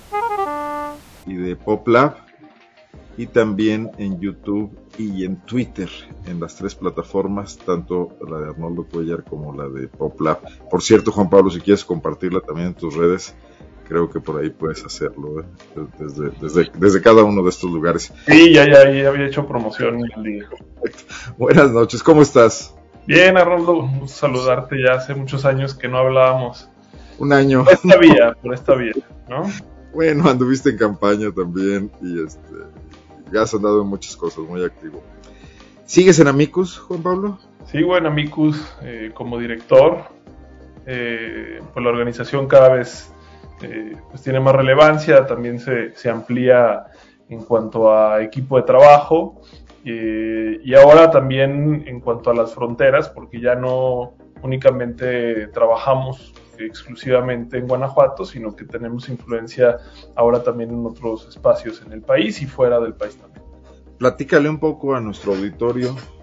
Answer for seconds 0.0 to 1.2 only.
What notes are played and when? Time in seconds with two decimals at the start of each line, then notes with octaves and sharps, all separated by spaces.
0.13 G#4
0.21 A#4
0.30 G#4
0.38 G4
0.46 D4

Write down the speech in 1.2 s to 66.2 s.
y de PopLab y también en YouTube y en Twitter, en las tres plataformas, tanto la de Arnoldo Cuellar como la de PopLab. Por cierto, Juan Pablo, si quieres compartirla también en tus redes, creo que por ahí puedes hacerlo, ¿eh? desde, desde, desde, cada uno de estos lugares. Sí, ya, ya, ya había hecho promoción el día. Buenas noches, ¿cómo estás? Bien, Arnoldo, saludarte ya hace muchos años que no hablábamos. Un año. Por esta vía, por esta vía, ¿no? Bueno, anduviste en campaña también y este, ya has andado en muchas cosas, muy activo. ¿Sigues en Amicus, Juan Pablo? Sigo en Amicus eh, como director. Eh, pues la organización cada vez eh, pues tiene más relevancia, también se, se, amplía en cuanto a equipo de trabajo y ahora también en cuanto a las fronteras, porque ya no únicamente trabajamos exclusivamente en Guanajuato, sino que tenemos influencia ahora también en otros espacios en el país y fuera del país también. Platícale un poco a nuestro auditorio,